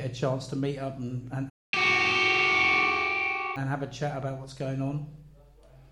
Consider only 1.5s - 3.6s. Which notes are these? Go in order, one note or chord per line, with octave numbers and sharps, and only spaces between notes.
F#4 G4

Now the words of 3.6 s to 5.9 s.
and have a chat about what's going on.